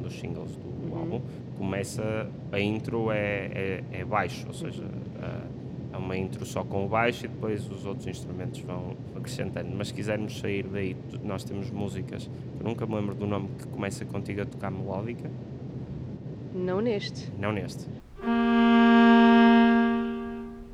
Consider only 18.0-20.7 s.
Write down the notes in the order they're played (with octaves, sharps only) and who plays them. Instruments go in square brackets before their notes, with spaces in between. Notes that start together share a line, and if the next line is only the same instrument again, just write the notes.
[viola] A#3 G4